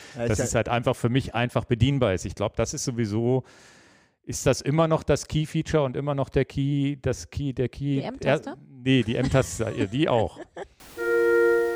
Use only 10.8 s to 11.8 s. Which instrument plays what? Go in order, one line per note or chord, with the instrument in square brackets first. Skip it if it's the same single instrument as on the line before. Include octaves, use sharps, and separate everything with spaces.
[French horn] F4 [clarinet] A#4